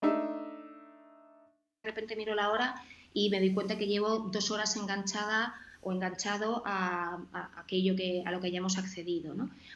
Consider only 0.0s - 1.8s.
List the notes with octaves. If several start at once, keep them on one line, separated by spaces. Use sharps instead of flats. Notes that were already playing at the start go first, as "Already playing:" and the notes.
A3 D4 D#4 E5